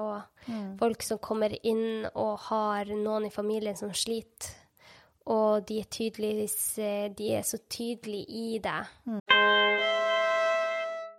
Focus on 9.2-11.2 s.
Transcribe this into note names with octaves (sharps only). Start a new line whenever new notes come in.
G#3 C5
E5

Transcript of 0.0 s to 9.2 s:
Og folk som kommer inn og har noen i familien som sliter. Og de er, tydeligvis, eh, de er så tydelige i det.